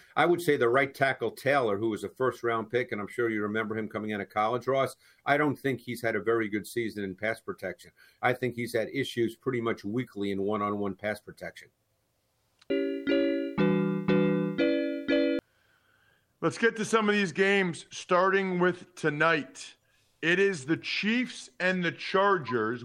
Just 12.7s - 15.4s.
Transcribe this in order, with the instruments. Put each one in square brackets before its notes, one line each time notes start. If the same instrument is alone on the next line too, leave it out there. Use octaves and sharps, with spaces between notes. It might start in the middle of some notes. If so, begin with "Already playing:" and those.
Already playing: [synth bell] C#4 E4 G4 C#5
C#4 E4 G4 C#5
E3 G3 D4 F#4 B4
E3 G3 D4 F#4 B4
C#4 E4 B4 D5
C#4 E4 B4 D5